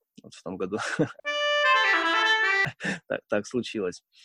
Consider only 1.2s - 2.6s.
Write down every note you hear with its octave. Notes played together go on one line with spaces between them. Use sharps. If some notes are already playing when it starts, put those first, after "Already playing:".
D5
C5
A4
G4
E4
E4
A4
A4
G4